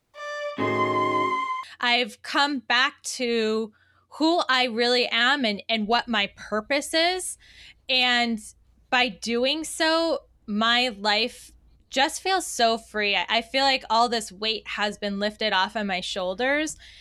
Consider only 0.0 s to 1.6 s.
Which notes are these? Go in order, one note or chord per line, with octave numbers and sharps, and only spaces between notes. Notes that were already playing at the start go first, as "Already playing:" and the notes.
D5
A2 D#3 C#4 F#4 G#4 C6